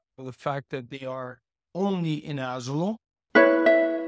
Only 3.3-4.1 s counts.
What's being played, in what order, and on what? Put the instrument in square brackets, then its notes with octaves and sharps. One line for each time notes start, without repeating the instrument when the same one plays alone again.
[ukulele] E4 B4 C#5
E5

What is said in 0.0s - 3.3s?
the fact that they are only in Asolo.